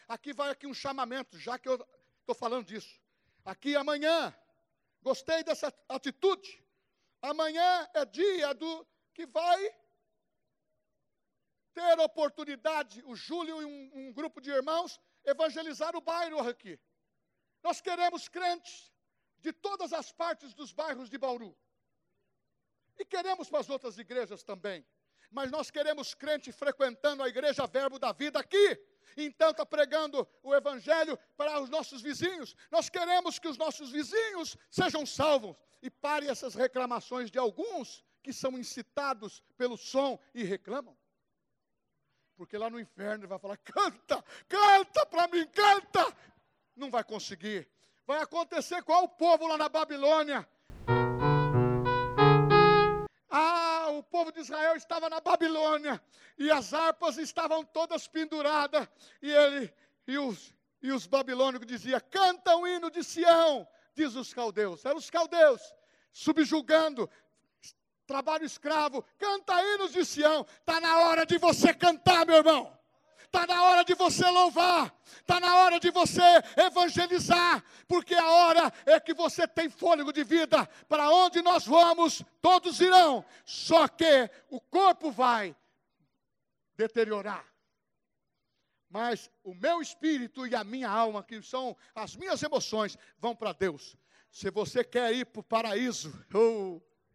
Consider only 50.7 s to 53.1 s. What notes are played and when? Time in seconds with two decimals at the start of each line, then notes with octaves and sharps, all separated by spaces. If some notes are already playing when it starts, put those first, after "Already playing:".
50.88 B2 A#4
51.20 D3 B4
51.52 B2
51.85 B4
52.17 D3 G#4
52.50 F3 G#4